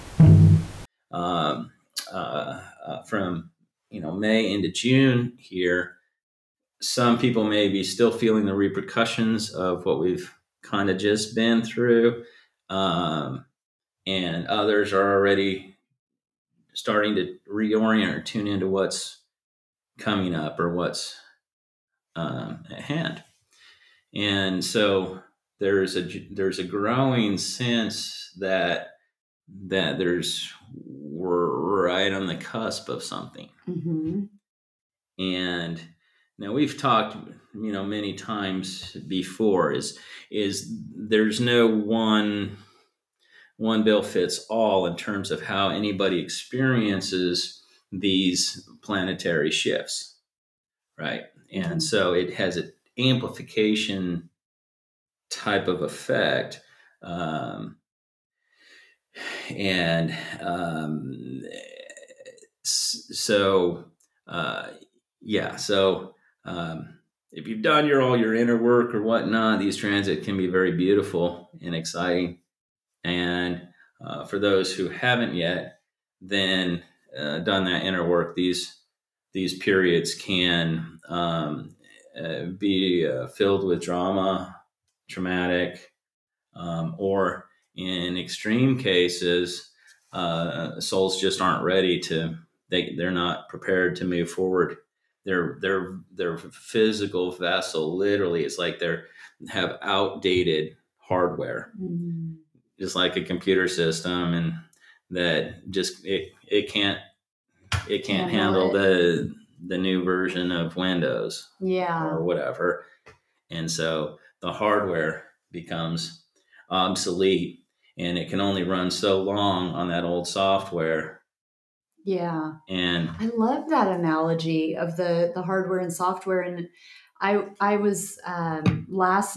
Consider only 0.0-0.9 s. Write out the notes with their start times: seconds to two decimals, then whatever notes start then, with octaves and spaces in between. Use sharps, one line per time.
0.20 E3
0.23 D#3
0.26 G2